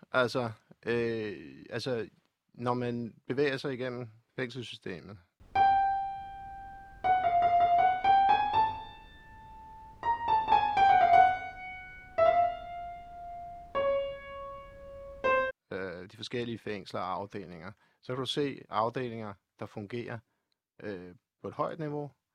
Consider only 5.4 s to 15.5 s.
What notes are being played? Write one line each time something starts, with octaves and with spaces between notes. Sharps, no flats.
G5
F#5
F5
F5
F5
F#5
G5
G#5
A5
A#5
A5
A5
G#5
G5
F#5
F5
F#5
E5
F5
C#5
C5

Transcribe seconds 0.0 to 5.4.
Altså, øh, altså, når man bevæger sig igennem fængselssystemet,